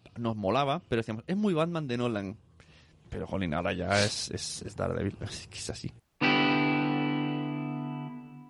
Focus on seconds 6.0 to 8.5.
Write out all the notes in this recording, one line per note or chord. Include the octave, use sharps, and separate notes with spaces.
D3 B3 D4 E4 G4